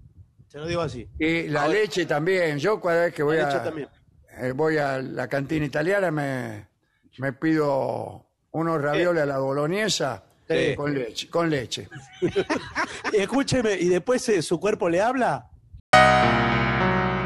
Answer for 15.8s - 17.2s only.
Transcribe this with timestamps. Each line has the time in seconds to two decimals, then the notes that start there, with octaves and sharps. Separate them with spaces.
15.93 C2 D#5 F#5
16.22 A#2
16.52 C2
16.80 F#3